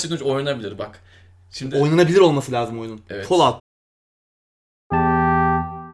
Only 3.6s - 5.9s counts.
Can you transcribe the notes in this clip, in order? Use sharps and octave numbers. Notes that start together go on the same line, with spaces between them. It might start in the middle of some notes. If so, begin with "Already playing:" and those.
E2 G4 A5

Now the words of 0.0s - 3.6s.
şeyden önce oynanabilir bak. Şimdi Oynanabilir olması lazım oyunun. Evet. Fallout